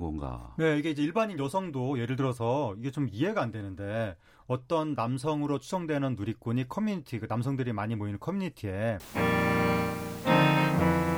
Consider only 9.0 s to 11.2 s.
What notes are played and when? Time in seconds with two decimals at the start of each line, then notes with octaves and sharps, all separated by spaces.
9.13 F2 A#2 D#3 G3
10.24 D3 D#3 F3 C4 D#4 C5
10.73 F2 E3